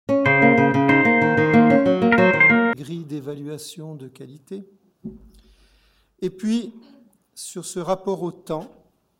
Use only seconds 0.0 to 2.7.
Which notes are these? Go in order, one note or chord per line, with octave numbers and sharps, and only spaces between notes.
C#4
C#3 C5
A#3
C#3
C#3
D#4 C5
A#3
D#3
D#3
A#3
C#4
F#3
A#3
A#4
F#3 C5
D#3
C5
A#3 A#4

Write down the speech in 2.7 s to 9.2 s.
grilles d'évaluation de qualité, et puis, sur ce rapport au temps,